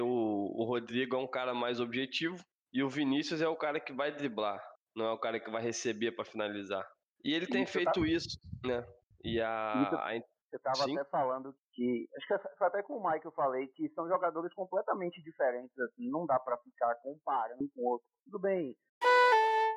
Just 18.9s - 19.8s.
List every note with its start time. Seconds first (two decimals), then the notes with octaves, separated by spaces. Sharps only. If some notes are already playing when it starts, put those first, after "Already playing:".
19.03 B4
19.32 A4